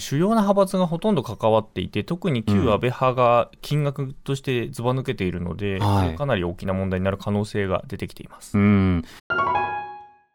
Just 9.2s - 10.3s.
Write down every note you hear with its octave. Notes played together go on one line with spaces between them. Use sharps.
F6
C#6
B5
G#5